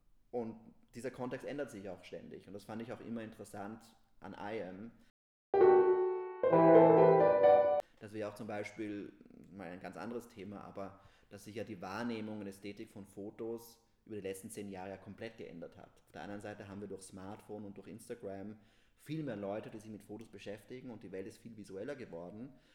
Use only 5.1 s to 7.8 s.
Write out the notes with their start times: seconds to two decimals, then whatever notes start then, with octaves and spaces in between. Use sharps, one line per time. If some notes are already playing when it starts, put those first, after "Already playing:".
5.54 G4
5.61 F#4 A4
6.43 C5
6.52 E3 G4 B4
6.74 A4 C5
6.90 A4
6.97 G4 B4
7.20 B4 D5
7.43 D5 F#5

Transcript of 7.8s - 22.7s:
dass wir auch zum Beispiel, mal ein ganz anderes Thema, aber dass sich ja die Wahrnehmung und Ästhetik von Fotos über die letzten zehn Jahre ja komplett geändert hat. Auf der anderen Seite haben wir durch Smartphone und durch Instagram viel mehr Leute, die sich mit Fotos beschäftigen und die Welt ist viel visueller geworden.